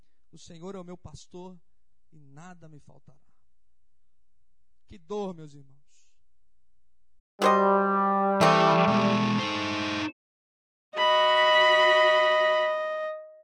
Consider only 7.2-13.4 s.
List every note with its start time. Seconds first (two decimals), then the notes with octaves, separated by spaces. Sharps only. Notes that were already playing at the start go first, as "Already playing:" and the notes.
7.42 F#3 G3 C5 D#5
8.41 E3 A3 C4 E4
8.88 B2 G#3
9.39 D#4 C5
10.97 F#4 D#5 B5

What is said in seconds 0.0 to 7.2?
O Senhor é o meu pastor e nada me faltará. Que dor, meus irmãos.